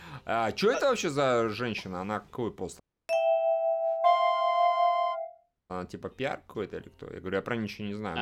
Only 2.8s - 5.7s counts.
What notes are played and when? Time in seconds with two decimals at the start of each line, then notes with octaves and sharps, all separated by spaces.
3.09 E5 G5
4.04 F5 C6